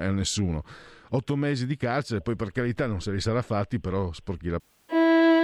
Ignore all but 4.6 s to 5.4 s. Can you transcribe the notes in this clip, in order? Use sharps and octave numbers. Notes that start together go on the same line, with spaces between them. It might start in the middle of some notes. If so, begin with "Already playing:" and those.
E4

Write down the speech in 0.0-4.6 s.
E a nessuno. Otto mesi di carcere, poi per carità non se li sarà fatti, però sporchi la